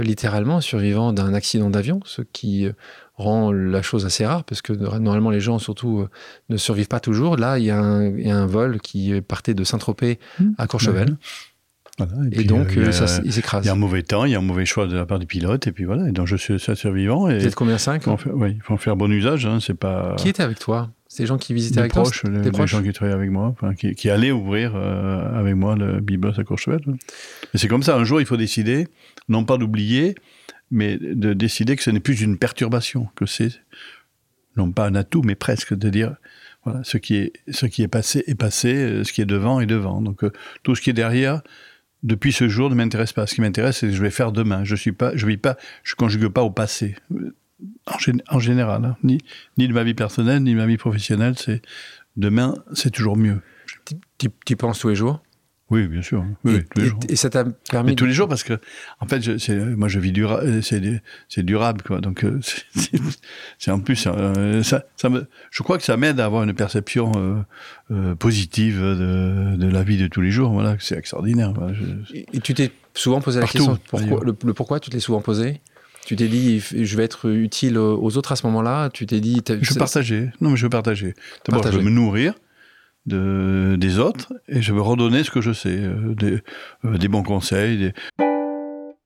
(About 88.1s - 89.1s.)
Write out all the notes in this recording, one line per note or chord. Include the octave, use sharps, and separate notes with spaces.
D4 B4 G5 G#5